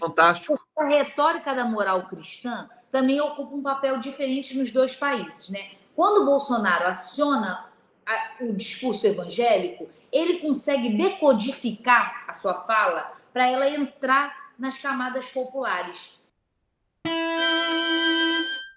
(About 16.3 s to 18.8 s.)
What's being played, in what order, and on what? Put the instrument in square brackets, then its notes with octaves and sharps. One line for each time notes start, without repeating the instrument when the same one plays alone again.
[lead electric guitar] E4
[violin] G6
G6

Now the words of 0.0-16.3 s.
Fantástico. A retórica da moral cristã também ocupa um papel diferente nos dois países, né? Quando o Bolsonaro aciona a, o discurso evangélico, ele consegue decodificar a sua fala para ela entrar nas camadas populares.